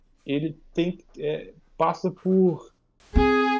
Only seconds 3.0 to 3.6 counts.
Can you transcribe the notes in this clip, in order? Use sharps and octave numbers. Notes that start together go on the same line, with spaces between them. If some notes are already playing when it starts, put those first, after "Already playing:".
C4 G#4